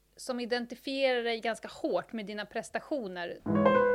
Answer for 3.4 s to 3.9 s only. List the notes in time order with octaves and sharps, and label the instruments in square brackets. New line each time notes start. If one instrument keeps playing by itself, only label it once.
[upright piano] G#2 E3 G#3
C#5
C5
B4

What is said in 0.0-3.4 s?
som identifierar dig ganska hårt med dina prestationer.